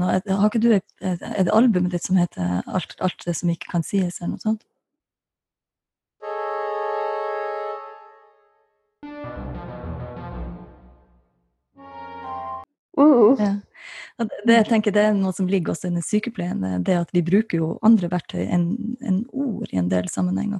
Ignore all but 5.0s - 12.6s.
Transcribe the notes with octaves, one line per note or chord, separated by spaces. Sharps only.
G#4 A4 C#5 D#5
D4
B2
C2
F3
B2
E2
B2
F3
B1
F2 C#4 A#4
E5 G5 C6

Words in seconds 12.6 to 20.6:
Uh. Ja. Det, jeg tenker det er noe som ligger også i sykepleien, det at vi bruker jo andre verktøy enn en ord i en del sammenhenger.